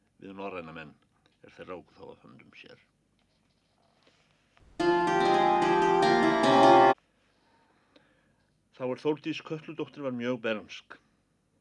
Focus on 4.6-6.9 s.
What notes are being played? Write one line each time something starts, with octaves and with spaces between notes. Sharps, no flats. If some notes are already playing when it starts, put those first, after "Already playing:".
F3 F4
G4
G#3 C4
G#4
F3 G4
G4
A#3 F4
E4
C3 C#4
F4